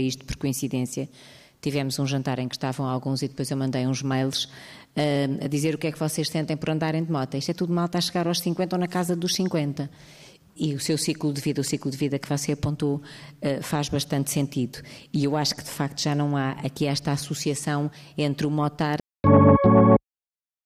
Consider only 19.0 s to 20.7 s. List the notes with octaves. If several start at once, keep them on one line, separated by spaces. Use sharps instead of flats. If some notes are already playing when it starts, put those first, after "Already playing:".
G2 D3 A3 C#4 C#5
A2 F#3 A3 C#4